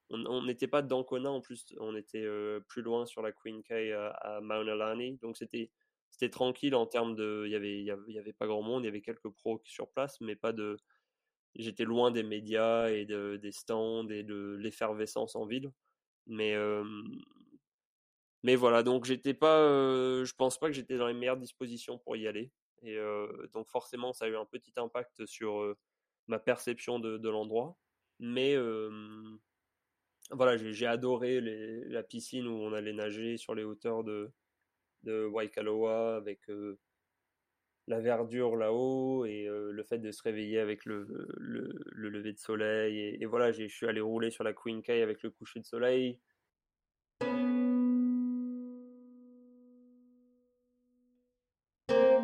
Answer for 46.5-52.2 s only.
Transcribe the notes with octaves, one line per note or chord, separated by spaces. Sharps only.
B3 C#4
A#3 C4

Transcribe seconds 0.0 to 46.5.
On n'était pas dans Kona en plus, on était euh, plus loin sur la Queen K à, à Maunalani, donc c'était c'était tranquille en termes de, il y avait il y avait pas grand monde, il y avait quelques pros sur place, mais pas de j'étais loin des médias et de, des stands et de l'effervescence en ville. Mais euh, mais voilà, donc j'étais pas, euh, je pense pas que j'étais dans les meilleures dispositions pour y aller. Et euh, donc forcément, ça a eu un petit impact sur euh, ma perception de, de l'endroit. Mais euh, voilà, j'ai adoré les, la piscine où on allait nager sur les hauteurs de, de Waikaloa avec la verdure là-haut et euh, le fait de se réveiller avec le, le, le lever de soleil. Et, voilà, je suis allé rouler sur la Queen K avec le coucher de soleil.